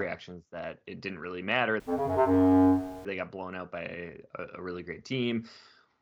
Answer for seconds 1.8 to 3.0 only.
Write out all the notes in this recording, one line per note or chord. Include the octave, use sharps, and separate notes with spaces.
F2
C#3
F#2
C3
F#2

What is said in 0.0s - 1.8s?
reactions that it didn't really matter.